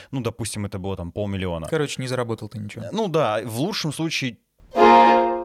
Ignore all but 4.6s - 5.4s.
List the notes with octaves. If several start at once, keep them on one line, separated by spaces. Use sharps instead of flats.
A#3 F4 G#4 C5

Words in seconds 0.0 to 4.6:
ну, допустим, это было там полмиллиона. Короче, не заработал ты ничего. Ну да, в лучшем случае